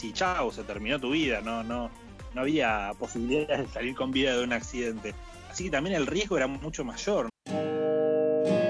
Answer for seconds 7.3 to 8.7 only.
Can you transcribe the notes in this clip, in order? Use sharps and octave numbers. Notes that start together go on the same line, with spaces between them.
C3 D#3 G#3
A#2 F3 G#3 C#4 G#4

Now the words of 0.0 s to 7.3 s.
y chao, se terminó tu vida, no, no, no había posibilidades de salir con vida de un accidente. Así que también el riesgo era mucho mayor,